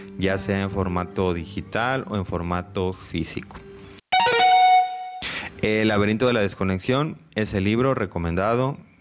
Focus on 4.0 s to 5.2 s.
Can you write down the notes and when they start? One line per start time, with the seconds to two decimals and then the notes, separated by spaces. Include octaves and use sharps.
4.13 F#5
4.20 A#5
4.26 B4
4.33 A#4
4.39 F#5